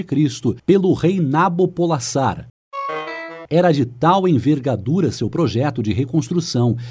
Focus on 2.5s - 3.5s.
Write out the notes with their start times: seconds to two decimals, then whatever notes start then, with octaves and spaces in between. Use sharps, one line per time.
2.73 C#5
2.89 D#3
3.07 E4
3.30 E3